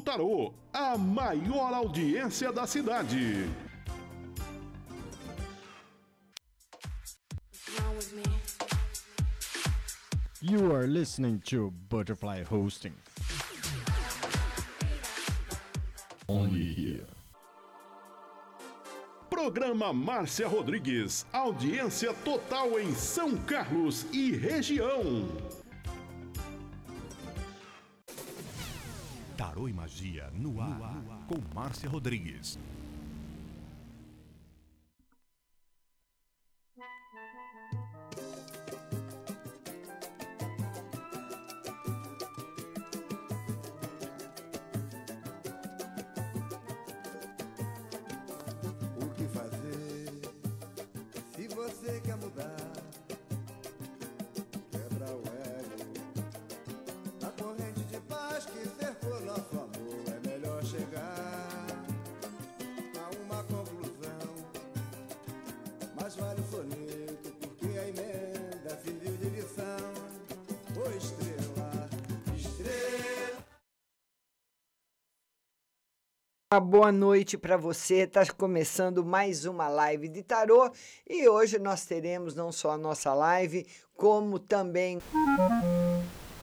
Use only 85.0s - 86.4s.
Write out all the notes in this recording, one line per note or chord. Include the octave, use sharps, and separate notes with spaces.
D#4
C#4
F#3
A#3
F3